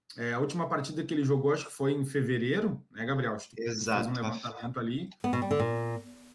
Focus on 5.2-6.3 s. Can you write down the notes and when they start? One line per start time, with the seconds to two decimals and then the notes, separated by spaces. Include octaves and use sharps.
5.24 B3
5.33 B2
5.42 G3
5.51 D3
5.59 A#2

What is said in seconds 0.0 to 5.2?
É, a última partida que ele jogou, acho que foi em fevereiro, né, Gabriel? Acho que Exato. Fez um levantamento ali.